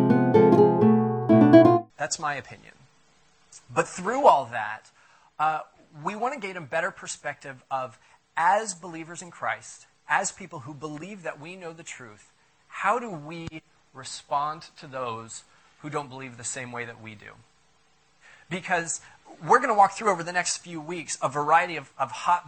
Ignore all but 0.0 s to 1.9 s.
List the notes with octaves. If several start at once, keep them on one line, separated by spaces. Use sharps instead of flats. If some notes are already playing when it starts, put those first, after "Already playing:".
Already playing: C3 F3 G#3
B3
C3 F3 G#3 A4
F4
G#4
B2 A3
B2 A3 E4
D4
E4
F4